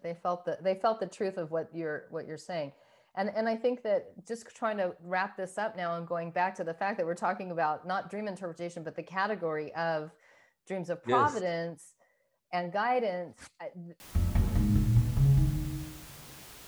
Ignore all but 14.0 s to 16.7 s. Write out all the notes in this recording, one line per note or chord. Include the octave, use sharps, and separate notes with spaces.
F2
F#2
G#2
A#2
B2
C#3
D#3